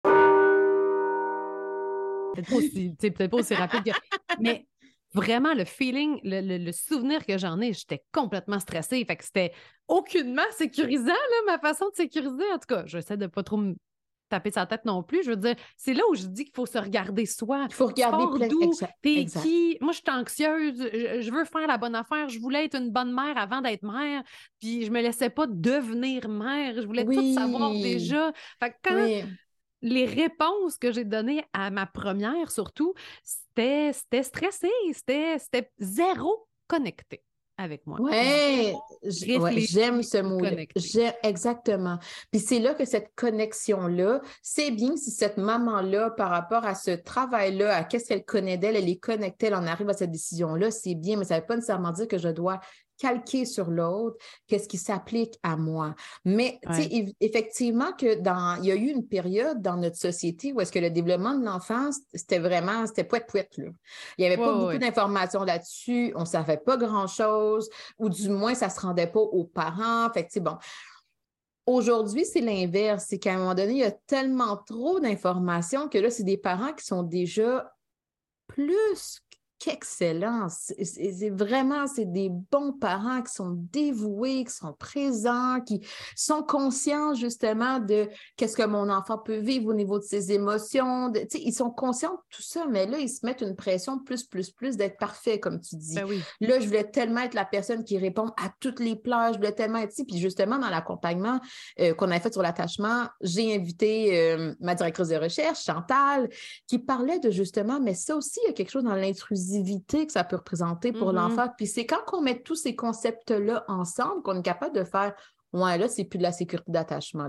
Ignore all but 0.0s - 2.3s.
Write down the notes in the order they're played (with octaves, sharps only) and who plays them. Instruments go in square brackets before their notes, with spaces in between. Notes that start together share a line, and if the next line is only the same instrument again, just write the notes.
[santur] G3 D#4 B4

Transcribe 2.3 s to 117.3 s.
Peut-être pas, aussi, peut pas aussi rapide que... Mais vraiment, le feeling, le, le, souvenir que j'en ai, j'étais complètement stressée. Fait que c'était aucunement sécurisant, là, ma façon de sécuriser. En tout cas, j'essaie de pas trop me taper sa tête non plus. Je veux dire, c'est là où je dis qu'il faut se regarder soi. Il faut regarder d'où? T'es qui? Moi, je suis anxieuse. Je, veux faire la bonne affaire. Je voulais être une bonne mère avant d'être mère. Puis je me laissais pas devenir mère. Je voulais tout savoir déjà. Fait que quand les réponses que j'ai données à ma première, surtout, c'était stressé. C'était c'était zéro connecté avec moi. Ouais, j'aime ce mot. Exactement. Puis c'est là que cette connexion-là, c'est bien si cette maman-là, par rapport à ce travail-là, à qu'est-ce qu'elle connaît d'elle, elle est connectée, elle en arrive à cette décision-là, c'est bien, mais ça ne veut pas nécessairement dire que je dois calquer sur l'autre, qu'est-ce qui s'applique à moi. Mais sais, effectivement que dans, il y a eu une période dans notre société où est-ce que le développement de l'enfance, c'était vraiment, c'était poète poète là. Il y avait pas beaucoup d'informations là-dessus, on savait pas grand-chose, ou du moins ça se rendait pas aux parents. Fait que bon. Aujourd'hui, c'est l'inverse. C'est qu'à un moment donné, il y a tellement trop d'informations que là, c'est des parents qui sont déjà plus qu'excellence. C'est vraiment, c'est des bons parents qui sont dévoués, qui sont présents, qui sont conscients justement de qu'est-ce que mon enfant peut vivre au niveau de ses émotions. De, ils sont conscients de tout ça, mais là, ils se mettent une pression plus, plus, plus d'être parfait, comme tu dis. Ben oui. Là, je voulais tellement être la personne qui répond à toutes les plages, je voulais tellement être ici. Puis justement, dans l'accompagnement euh, qu'on a fait sur l'attachement, j'ai invité euh, ma directrice de recherche, Chantal, qui parlait de justement, mais ça aussi, il y a quelque chose dans que ça peut représenter pour mm-hmm. l'enfant. Puis c'est quand on met tous ces concepts-là ensemble qu'on est capable de faire Ouais, là, c'est plus de la sécurité d'attachement.